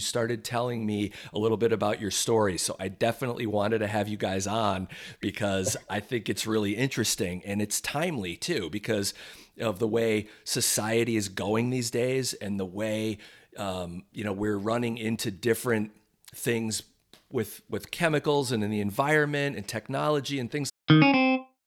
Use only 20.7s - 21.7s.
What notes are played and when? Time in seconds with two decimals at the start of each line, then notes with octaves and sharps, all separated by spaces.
20.90 D#3
21.02 C#4
21.14 C4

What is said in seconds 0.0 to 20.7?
started telling me a little bit about your story. So I definitely wanted to have you guys on because I think it's really interesting and it's timely too because of the way society is going these days and the way um, you know we're running into different things with with chemicals and in the environment and technology and things